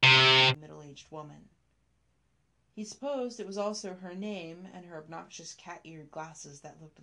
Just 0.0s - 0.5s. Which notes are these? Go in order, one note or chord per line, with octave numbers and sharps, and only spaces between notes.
C3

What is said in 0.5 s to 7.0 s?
middle aged woman. He supposed it was also her name and her obnoxious cat eared glasses that looked